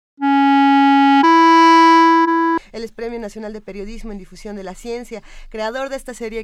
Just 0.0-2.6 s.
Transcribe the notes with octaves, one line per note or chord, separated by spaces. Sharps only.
C#4
E4
E4